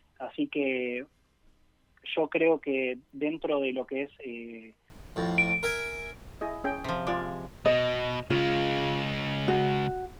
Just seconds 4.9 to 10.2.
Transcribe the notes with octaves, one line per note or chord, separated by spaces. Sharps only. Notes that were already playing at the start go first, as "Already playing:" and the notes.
F2 A2
D7
A#4 E5 G#5
E4 G#4 D#5
C#4 G#4 G5
C3 F3
G#3 F4 D5 D6
B2 D#5
C#3 G#3 F4
F#4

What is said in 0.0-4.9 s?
Así que yo creo que dentro de lo que es eh,